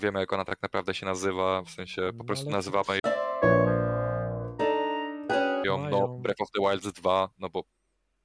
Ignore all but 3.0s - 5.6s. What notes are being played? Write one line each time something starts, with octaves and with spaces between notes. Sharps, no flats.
C4 D5 E5 E6
A#1 B4 C#5
F3
D4 D#4 A4 A#5
C#4 F#4 G#4 B4 G5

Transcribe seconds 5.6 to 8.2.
ją no, Breath of the Wild 2, no bo